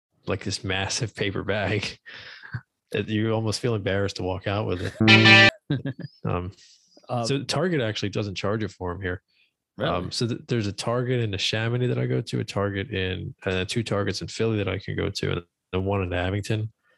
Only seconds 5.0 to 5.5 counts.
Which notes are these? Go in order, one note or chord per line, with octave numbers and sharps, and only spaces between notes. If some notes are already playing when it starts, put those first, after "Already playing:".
Already playing: A2
G3
G3